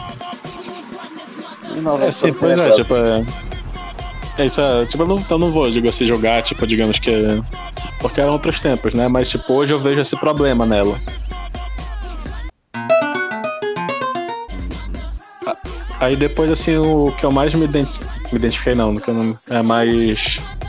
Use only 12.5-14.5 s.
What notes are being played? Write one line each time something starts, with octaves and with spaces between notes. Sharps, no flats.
A#2
E5
D4
F#4
A3
D#5
G#4
F3
C#5
C5
F4
A#4